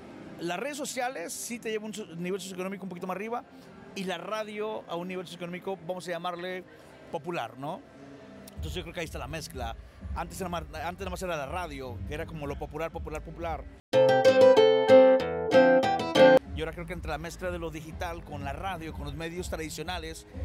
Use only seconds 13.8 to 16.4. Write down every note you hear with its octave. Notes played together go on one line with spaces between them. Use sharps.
C3 A4
G4
G3 C4 C5
B4
C3 A4
G3 C4
E2
D3 F3 C4
E2 G4
E4
D3 F3 C4 D4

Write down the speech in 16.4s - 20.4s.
Y ahora creo que entre la mezcla de lo digital con la radio, con los medios tradicionales,